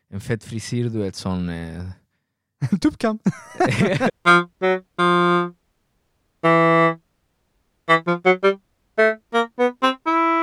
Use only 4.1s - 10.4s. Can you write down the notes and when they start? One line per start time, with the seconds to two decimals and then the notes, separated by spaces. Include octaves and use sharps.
4.26 F3
4.62 F#3
4.99 F3
6.44 E3
7.89 E3
8.08 F3
8.26 F#3
8.43 G3
8.98 A3
9.34 A#3
9.59 B3
9.83 C4
10.07 E4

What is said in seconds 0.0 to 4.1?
En fet frisyr, du vet sån... Eh, Tuppkam!